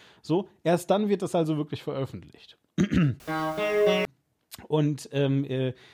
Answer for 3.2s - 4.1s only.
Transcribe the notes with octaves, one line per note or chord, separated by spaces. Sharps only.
D#3
G#3
F#3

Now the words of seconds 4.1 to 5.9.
Und ähm, äh,